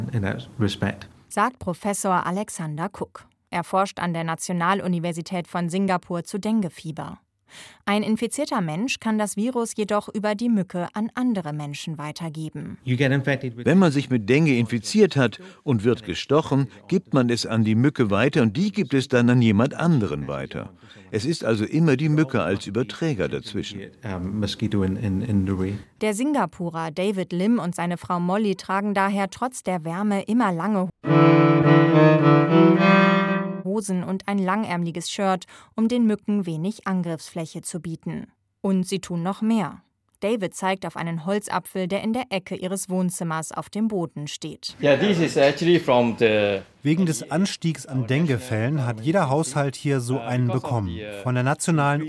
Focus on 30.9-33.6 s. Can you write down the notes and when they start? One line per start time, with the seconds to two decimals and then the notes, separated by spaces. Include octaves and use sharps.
31.06 D3 E3
31.64 D3 E3
31.93 D#3
32.20 D3 E3
32.49 E3 F#3
32.78 F3 G3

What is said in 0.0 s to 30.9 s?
Sagt Professor Alexander Cook. Er forscht an der Nationaluniversität von Singapur zu Denguefieber. Ein infizierter Mensch kann das Virus jedoch über die Mücke an andere Menschen weitergeben. Wenn man sich mit Dengue infiziert hat und wird gestochen, gibt man es an die Mücke weiter und die gibt es dann an jemand anderen weiter. Es ist also immer die Mücke als Überträger dazwischen. Der Singapurer David Lim und seine Frau Molly tragen daher trotz der Wärme immer lange